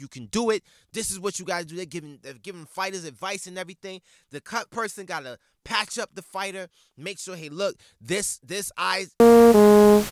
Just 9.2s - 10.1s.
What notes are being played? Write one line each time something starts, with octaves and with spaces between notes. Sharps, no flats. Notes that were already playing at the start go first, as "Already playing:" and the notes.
Already playing: A#3
G#3